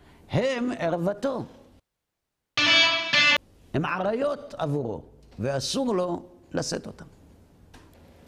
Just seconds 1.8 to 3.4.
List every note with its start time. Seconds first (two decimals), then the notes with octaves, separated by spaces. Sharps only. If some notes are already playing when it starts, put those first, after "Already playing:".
2.58 D4
2.67 E4
3.14 D4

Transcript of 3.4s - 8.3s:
הם עריות עבורו, ואסור לו לשאת אותם.